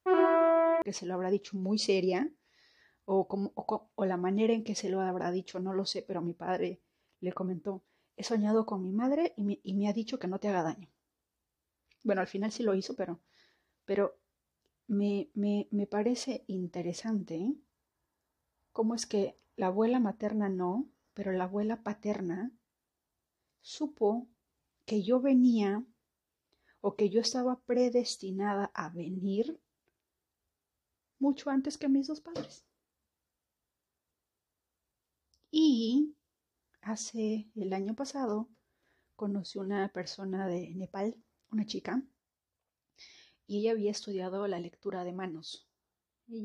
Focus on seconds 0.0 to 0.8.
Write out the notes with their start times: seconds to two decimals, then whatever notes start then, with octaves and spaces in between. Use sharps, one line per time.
0.06 F#4
0.14 E4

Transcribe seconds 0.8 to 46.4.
que se lo habrá dicho muy seria o, la manera en que se lo habrá dicho, no lo sé, pero mi padre le comentó, he soñado con mi madre y y me ha dicho que no te haga daño. Bueno, al final sí lo hizo, pero, pero me, me, me parece interesante ¿eh? cómo es que la abuela materna no, pero la abuela paterna supo que yo venía o que yo estaba predestinada a venir mucho antes que mis dos padres. Y hace el año pasado conocí una persona de Nepal una chica, y ella había estudiado la lectura de manos. Y